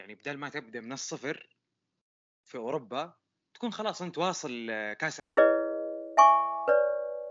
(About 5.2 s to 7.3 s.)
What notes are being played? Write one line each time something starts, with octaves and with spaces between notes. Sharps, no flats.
E4 G#4 B4 C#5 D#5
E5 G#5 C#6 D6
B4 C#5 D5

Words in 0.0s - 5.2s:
يعني بدل ما تبدأ من الصفر في أوروبا تكون خلاص أنت واصل كأس